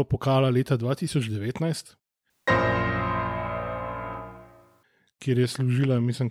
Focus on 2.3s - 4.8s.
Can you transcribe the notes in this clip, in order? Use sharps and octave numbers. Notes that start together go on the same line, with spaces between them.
A#1 F#2 A#2 C5 A#6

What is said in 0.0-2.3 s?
pokala leta 2019,